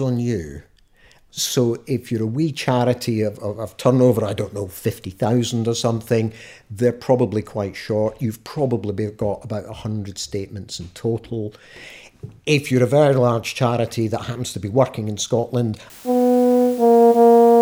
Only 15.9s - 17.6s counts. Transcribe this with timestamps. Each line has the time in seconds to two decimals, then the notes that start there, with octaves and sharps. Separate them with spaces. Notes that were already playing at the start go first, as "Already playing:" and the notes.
16.07 B3
16.79 A#3
17.15 A#3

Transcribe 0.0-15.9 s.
on you. So if you're a wee charity of, of, of turnover, I don't know, 50,000 or something, they're probably quite short. You've probably got about 100 statements in total. If you're a very large charity that happens to be working in Scotland